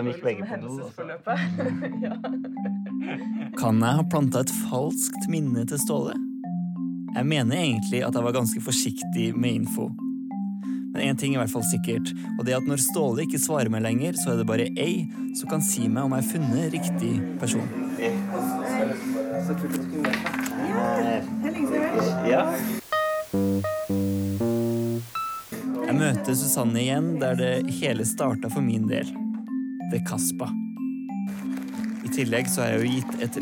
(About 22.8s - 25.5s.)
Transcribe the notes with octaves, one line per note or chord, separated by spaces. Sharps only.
D#5
G2
D#5
G2
A#2
E6